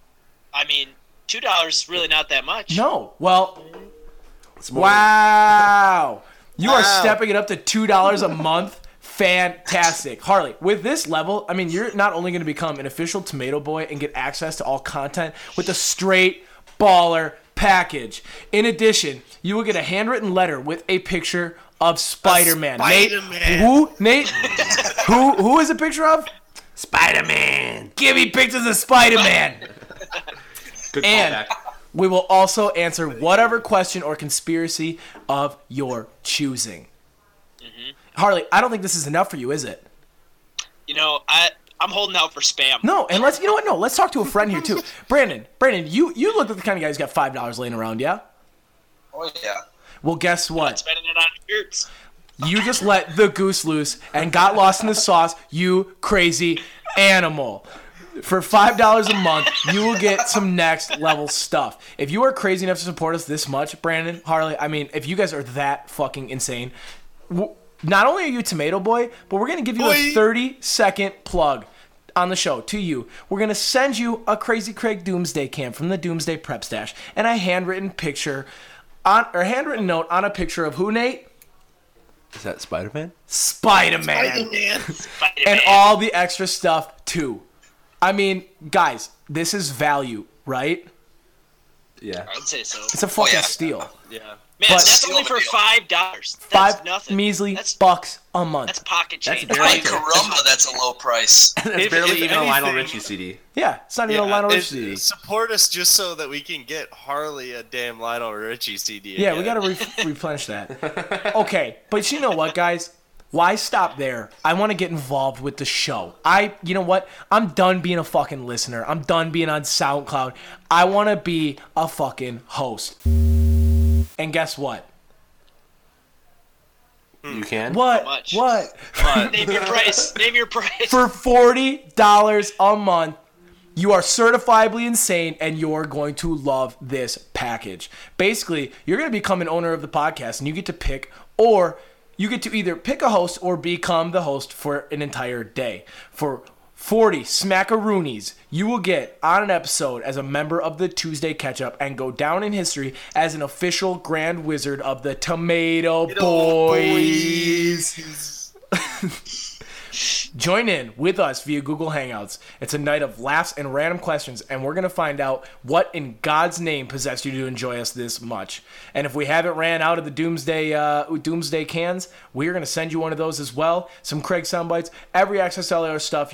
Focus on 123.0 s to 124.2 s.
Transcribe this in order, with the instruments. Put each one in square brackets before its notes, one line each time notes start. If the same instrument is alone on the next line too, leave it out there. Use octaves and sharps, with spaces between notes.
[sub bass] D#2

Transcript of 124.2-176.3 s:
And guess what? Hmm. You can. What? much? What? Name your price. Name your price. For forty dollars a month, you are certifiably insane, and you're going to love this package. Basically, you're going to become an owner of the podcast, and you get to pick, or you get to either pick a host or become the host for an entire day. For 40 smackaroonies, you will get on an episode as a member of the Tuesday Catch Up and go down in history as an official Grand Wizard of the Tomato Boys. Join in with us via Google Hangouts. It's a night of laughs and random questions, and we're going to find out what in God's name possessed you to enjoy us this much. And if we haven't ran out of the Doomsday uh, Doomsday cans, we're going to send you one of those as well. Some Craig soundbites, every Access LR stuff.